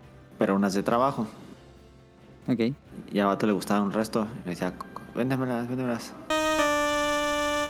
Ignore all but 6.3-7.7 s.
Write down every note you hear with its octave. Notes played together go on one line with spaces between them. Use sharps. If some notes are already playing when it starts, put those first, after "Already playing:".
Already playing: D#4 D#5
D4 D5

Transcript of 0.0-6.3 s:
pero unas de trabajo. Ok. Y al vato le gustaba un resto. Me decía, véndemelas, véndemelas.